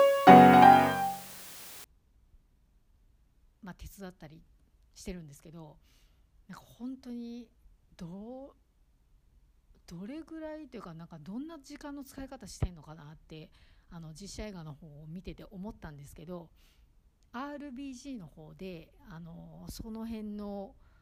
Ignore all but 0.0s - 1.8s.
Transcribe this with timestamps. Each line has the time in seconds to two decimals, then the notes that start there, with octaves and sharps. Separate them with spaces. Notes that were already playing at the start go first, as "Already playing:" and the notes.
Already playing: C#5
0.27 F#2 C#3 F#3 B3 F#5
0.53 F#5
0.62 G5